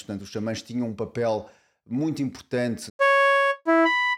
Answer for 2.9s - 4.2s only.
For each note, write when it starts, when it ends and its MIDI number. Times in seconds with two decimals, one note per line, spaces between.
3.00 3.50 73
3.67 3.84 64
3.85 4.13 83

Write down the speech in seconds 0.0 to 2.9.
portanto, os xamãs tinham um papel muito importante